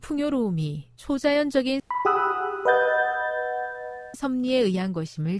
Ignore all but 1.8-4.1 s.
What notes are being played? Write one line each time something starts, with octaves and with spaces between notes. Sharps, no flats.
B5
G4 G#4 F#5 D#6 E6 F#6
B4 D#5 F#5 G6 A6